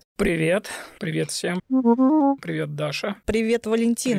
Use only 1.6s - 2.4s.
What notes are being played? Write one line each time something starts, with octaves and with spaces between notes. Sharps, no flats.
C4
A#3
C4
D#4
C#4